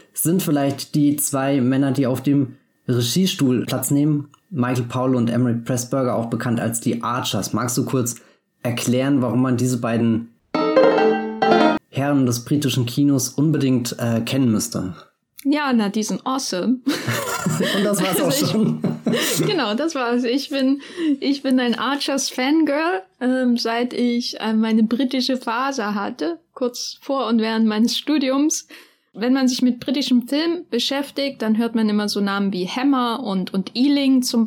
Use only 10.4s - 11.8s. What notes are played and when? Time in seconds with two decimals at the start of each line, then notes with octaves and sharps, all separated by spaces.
10.54 D#4 A4
10.76 C5
10.83 A#4
10.91 A4
10.98 A3 G4
11.42 A3 G4
11.51 F4
11.60 D#4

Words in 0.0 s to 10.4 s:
sind vielleicht die zwei Männer, die auf dem Regiestuhl Platz nehmen. Michael Paul und Emmerich Pressburger, auch bekannt als die Archers. Magst du kurz erklären, warum man diese beiden